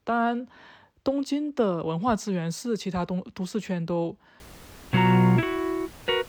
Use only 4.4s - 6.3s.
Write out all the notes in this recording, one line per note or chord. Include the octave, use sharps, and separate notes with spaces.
B2 F#3 F4 F#4 A#5
E4 F#4
F#4 A#4 B4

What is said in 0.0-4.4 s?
当然，东京的文化资源是其他东都市圈都